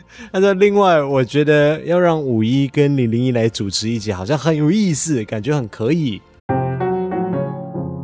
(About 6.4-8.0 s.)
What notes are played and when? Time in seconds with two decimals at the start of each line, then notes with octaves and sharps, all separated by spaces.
6.49 F2 C3 F3 C4
6.80 F#3 F#4
7.11 A2 F3 F#3 F#4
7.33 C#3 C#4
7.74 F2 C#3 F3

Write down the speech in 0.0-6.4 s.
他说另外，我觉得要让五一跟零零一来主持一集，好像很有意思，感觉很可以。